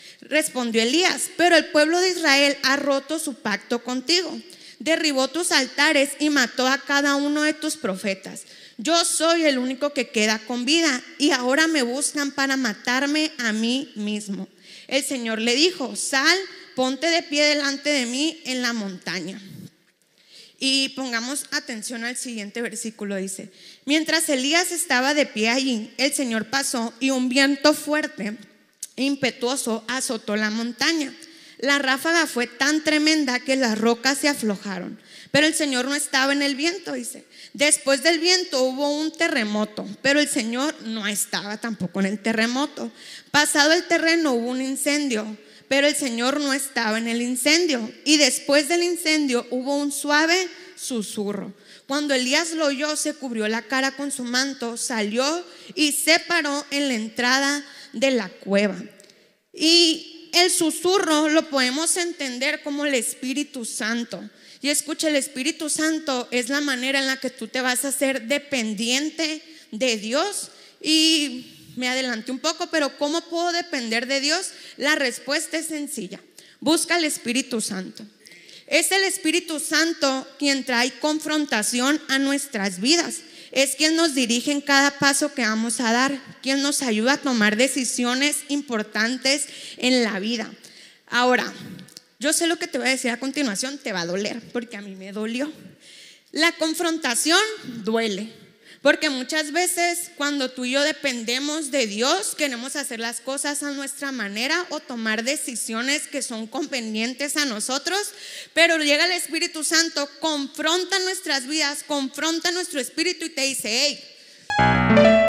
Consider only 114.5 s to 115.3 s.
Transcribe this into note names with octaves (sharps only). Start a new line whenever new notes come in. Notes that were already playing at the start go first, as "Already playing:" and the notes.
Already playing: G#5
B1
B1
A3
D5
E5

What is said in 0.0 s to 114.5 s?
Respondió Elías, pero el pueblo de Israel ha roto su pacto contigo. Derribó tus altares y mató a cada uno de tus profetas. Yo soy el único que queda con vida y ahora me buscan para matarme a mí mismo. El Señor le dijo, sal, ponte de pie delante de mí en la montaña. Y pongamos atención al siguiente versículo, dice, mientras Elías estaba de pie allí, el Señor pasó y un viento fuerte impetuoso azotó la montaña. La ráfaga fue tan tremenda que las rocas se aflojaron, pero el Señor no estaba en el viento, dice. Después del viento hubo un terremoto, pero el Señor no estaba tampoco en el terremoto. Pasado el terreno hubo un incendio, pero el Señor no estaba en el incendio. Y después del incendio hubo un suave susurro. Cuando Elías lo oyó, se cubrió la cara con su manto, salió y se paró en la entrada de la cueva. Y el susurro lo podemos entender como el Espíritu Santo. Y escucha, el Espíritu Santo es la manera en la que tú te vas a hacer dependiente de Dios. Y me adelanté un poco, pero ¿cómo puedo depender de Dios? La respuesta es sencilla. Busca el Espíritu Santo. Es el Espíritu Santo quien trae confrontación a nuestras vidas. Es quien nos dirige en cada paso que vamos a dar, quien nos ayuda a tomar decisiones importantes en la vida. Ahora, yo sé lo que te voy a decir a continuación, te va a doler, porque a mí me dolió. La confrontación duele, porque muchas veces cuando tú y yo dependemos de Dios, queremos hacer las cosas a nuestra manera o tomar decisiones que son convenientes a nosotros, pero llega el Espíritu Santo, confronta nuestras vidas, confronta nuestro espíritu y te dice, hey,